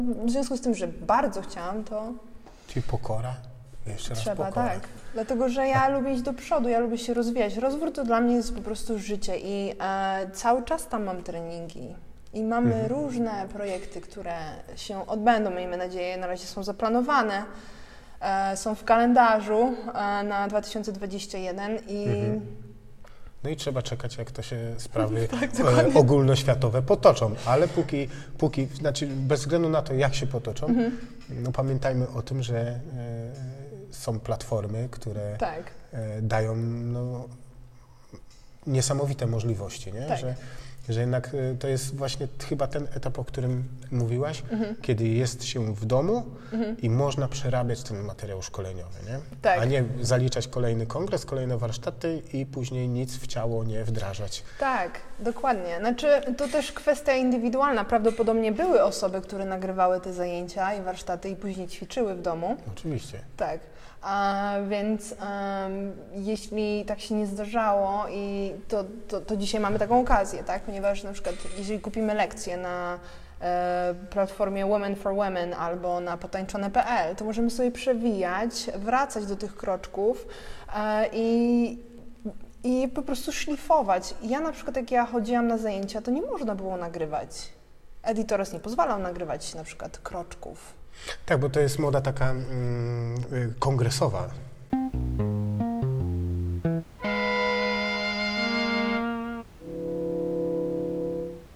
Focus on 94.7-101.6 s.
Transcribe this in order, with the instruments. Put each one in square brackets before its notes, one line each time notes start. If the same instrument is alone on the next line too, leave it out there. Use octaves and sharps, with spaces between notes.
[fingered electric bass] C4
B1
G#2
A#3
C3
F2
E3
[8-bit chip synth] G#3 [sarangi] B4 [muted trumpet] F5
[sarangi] A#3
[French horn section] C#3 F3 D#4 B4